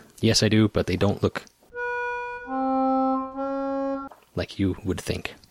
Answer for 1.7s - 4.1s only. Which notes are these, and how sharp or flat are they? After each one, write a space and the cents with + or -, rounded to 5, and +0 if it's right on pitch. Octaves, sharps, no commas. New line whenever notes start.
B4 -25
C4 +15
C#4 -25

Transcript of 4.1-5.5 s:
like you would think.